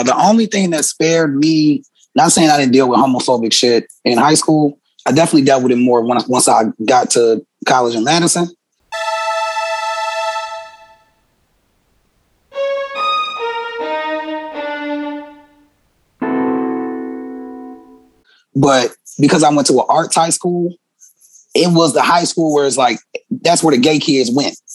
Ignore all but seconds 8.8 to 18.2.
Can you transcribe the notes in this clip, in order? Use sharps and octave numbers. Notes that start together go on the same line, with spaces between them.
E5 A5
C#5
D#6
A#4
D#4
D4
C4 E4 F#4 A4 B4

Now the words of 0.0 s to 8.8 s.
The only thing that spared me, not saying I didn't deal with homophobic shit in high school. I definitely dealt with it more when, once I got to college in Madison.